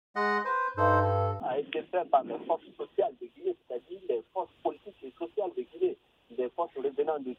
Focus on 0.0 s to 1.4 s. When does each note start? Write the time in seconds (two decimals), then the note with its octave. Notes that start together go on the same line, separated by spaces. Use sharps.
0.16 G#3 D#5 F#5
0.45 B4 C5
0.77 G2 D#4 A4 C5
1.02 A4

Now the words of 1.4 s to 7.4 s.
a été fait par les forces sociales de Guinée, c'est-à-dire les forces politiques et sociales de Guinée, des forces revenant de